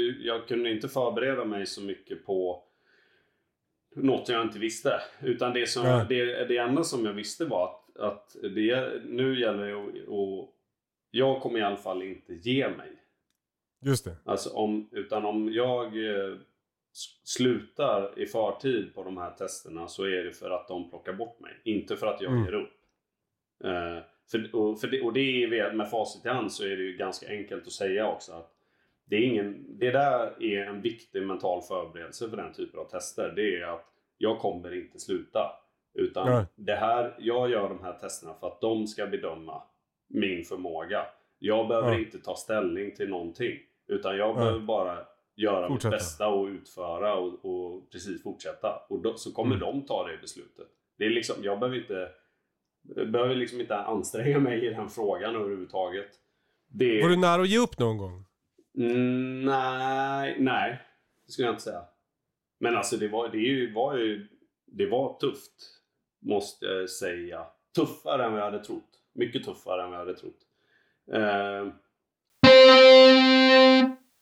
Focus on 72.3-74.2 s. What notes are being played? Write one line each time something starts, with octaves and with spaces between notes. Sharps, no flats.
C4 C5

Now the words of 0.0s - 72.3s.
jag kunde inte förbereda mig så mycket på något jag inte visste. Utan det, som, Ja. det, det enda som jag visste var att, att det, nu gäller det att... att jag kommer i alla fall inte ge mig. Just det. Alltså om, utan om jag eh, slutar i förtid på de här testerna så är det för att de plockar bort mig. Inte för att jag Mm. ger upp. Eh, för, och, för det, och det är med facit i hand så är det ju ganska enkelt att säga också att det, är ingen, det där är en viktig mental förberedelse för den typen av tester. Det är att jag kommer inte sluta. Utan Nej. det här, jag gör de här testerna för att de ska bedöma min förmåga. Jag behöver Ja. inte ta ställning till någonting. Utan jag Ja. behöver bara göra Fortsätta. mitt bästa och utföra och, och precis fortsätta. Och då, så kommer Mm. de ta det beslutet. Det är liksom, jag behöver inte, behöver liksom inte anstränga mig i den frågan överhuvudtaget. Det, Var du nära att ge upp någon gång? Mm, nej, nej. Det skulle jag inte säga. Men alltså det var, det var ju... Det var tufft. Måste jag säga. Tuffare än vad jag hade trott. Mycket tuffare än vad jag hade trott. Eh,